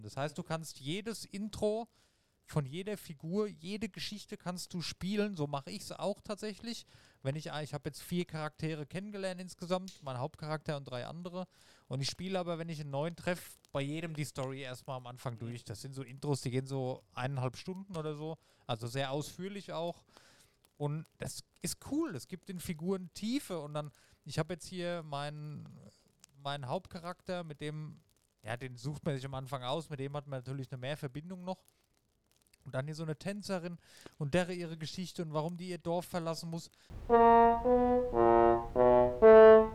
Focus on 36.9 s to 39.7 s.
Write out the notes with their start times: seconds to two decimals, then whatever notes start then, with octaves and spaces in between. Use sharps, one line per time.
37.10 A#3
37.65 B3
38.14 A#2
38.75 B2
39.22 A3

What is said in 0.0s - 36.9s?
Das heißt, du kannst jedes Intro von jeder Figur, jede Geschichte kannst du spielen. So mache ich es auch tatsächlich. Wenn ich, ich habe jetzt vier Charaktere kennengelernt insgesamt, mein Hauptcharakter und drei andere. Und ich spiele aber, wenn ich einen neuen treffe, bei jedem die Story erstmal am Anfang durch. Das sind so Intros, die gehen so eineinhalb Stunden oder so. Also sehr ausführlich auch. Und das ist cool. Es gibt den Figuren Tiefe. Und dann, ich habe jetzt hier meinen, meinen Hauptcharakter, mit dem, ja, den sucht man sich am Anfang aus. Mit dem hat man natürlich eine mehr Verbindung noch. Und dann hier so eine Tänzerin und der ihre Geschichte und warum die ihr Dorf verlassen muss.